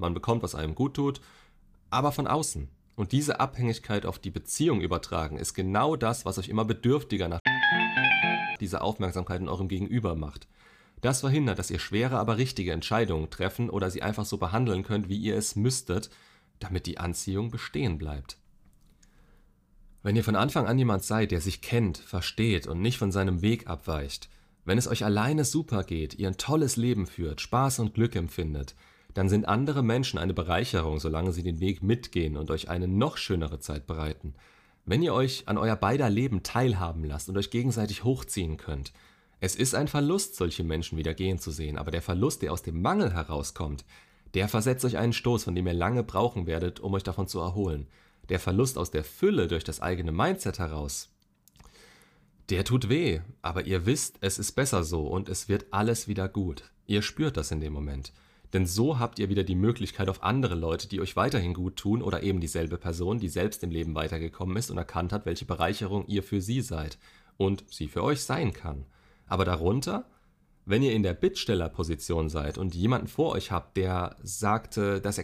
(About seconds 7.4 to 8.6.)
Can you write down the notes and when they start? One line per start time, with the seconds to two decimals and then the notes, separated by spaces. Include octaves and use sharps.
7.46 C3 A5
7.63 G#5
7.71 F3 A3
7.80 A5
7.96 C3 G5
8.04 G#5
8.11 G5
8.22 F3 A3 G#5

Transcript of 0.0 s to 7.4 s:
Man bekommt, was einem gut tut, aber von außen. Und diese Abhängigkeit auf die Beziehung übertragen ist genau das, was euch immer bedürftiger nach